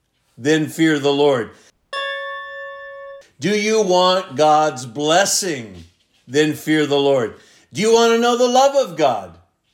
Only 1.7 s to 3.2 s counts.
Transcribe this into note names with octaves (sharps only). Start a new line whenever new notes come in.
C#5 A6